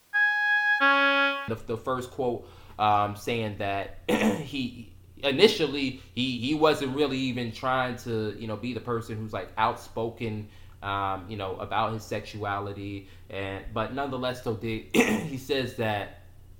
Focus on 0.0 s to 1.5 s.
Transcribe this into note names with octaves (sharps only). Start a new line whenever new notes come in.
G#5
C#4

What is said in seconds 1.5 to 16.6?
the, the first quote um, saying that he initially he he wasn't really even trying to you know be the person who's like outspoken um, you know about his sexuality and but nonetheless though he says that